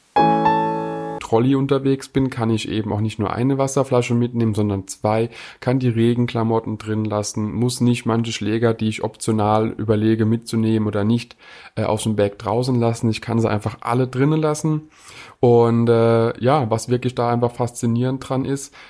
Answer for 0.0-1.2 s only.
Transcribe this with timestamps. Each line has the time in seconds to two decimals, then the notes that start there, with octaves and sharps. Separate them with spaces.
0.16 E3 A3 C#4 G#5
0.45 A5